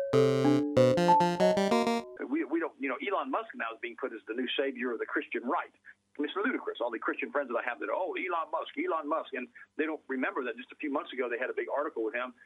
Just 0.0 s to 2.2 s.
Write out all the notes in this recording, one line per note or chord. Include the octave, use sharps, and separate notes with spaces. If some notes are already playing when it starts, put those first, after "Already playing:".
Already playing: C#5
C3 A4
D4
B2 C5
F3
A5
F3
F#3 D#5
G3
A#3 F#4
A#3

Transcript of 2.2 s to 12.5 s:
We we don't you know Elon Musk now is being put as the new savior of the Christian right. It's ludicrous. All the Christian friends that I have that oh Elon Musk, Elon Musk, and they don't remember that just a few months ago they had a big article with him